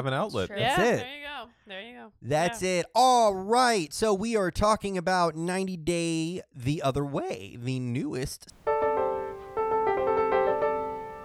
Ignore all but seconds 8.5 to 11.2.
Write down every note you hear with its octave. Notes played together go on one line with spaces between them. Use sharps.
A4 D5
A4 D5
G4 C5
A4
A4
G4
G4 C5
A4
A4
G4 C5
A4 D5
A4 D5